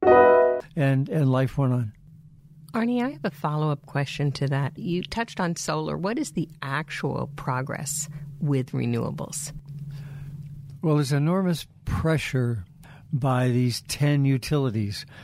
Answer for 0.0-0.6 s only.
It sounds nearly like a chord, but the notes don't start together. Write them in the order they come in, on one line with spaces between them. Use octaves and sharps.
F#4 D#5 B4 E5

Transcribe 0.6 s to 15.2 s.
and, and life went on. Arnie, I have a follow up question to that. You touched on solar. What is the actual progress with renewables? Well, there's enormous pressure by these 10 utilities